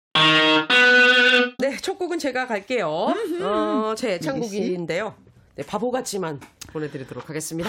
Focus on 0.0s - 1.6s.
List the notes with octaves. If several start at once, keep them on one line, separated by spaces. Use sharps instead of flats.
D#3
B3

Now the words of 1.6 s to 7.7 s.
네, 첫 곡은 제가 갈게요. 어, 제. 애창곡인데요. 네, 바보 같지만 보내드리도록 하겠습니다.